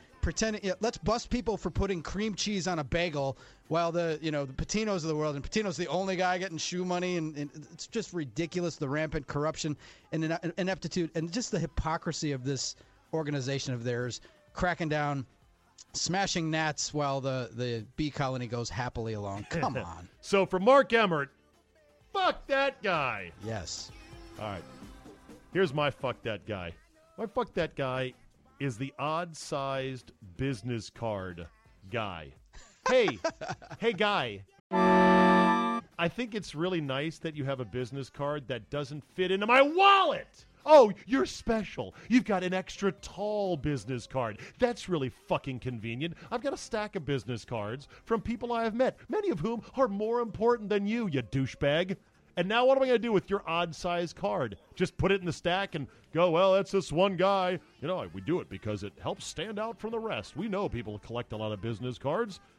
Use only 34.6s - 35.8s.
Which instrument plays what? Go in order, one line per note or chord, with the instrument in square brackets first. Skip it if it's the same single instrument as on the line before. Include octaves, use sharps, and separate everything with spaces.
[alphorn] F#3 [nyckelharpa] A#3 D6 [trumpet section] E4 A5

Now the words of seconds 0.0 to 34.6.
Pretending, yeah, let's bust people for putting cream cheese on a bagel, while the you know the Patinos of the world, and Patino's the only guy getting shoe money, and, and it's just ridiculous the rampant corruption and ineptitude, and just the hypocrisy of this organization of theirs, cracking down smashing gnats while the, the bee colony goes happily along. Come on. so for Mark Emmert, fuck that guy. Yes. All right. Here's my fuck that guy. My fuck that guy is the odd sized business card guy. Hey, hey, guy,